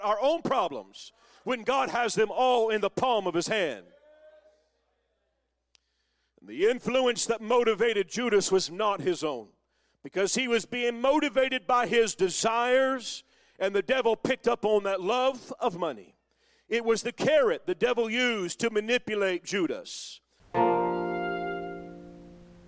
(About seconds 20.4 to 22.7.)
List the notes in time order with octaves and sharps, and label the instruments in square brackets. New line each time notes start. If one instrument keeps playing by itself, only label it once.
[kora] F3 A#3 D4 [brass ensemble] G4 F5